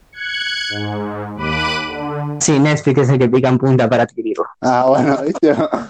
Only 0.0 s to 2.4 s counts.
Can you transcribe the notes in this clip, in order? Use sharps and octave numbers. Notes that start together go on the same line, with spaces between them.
F#6 G#6 C#7
G#2
D#2 B5 D6 F#6 D#7
D3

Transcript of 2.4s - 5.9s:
Sí, Netflix es el que pica en punta para adquirirlo. Ah, bueno, ¿viste?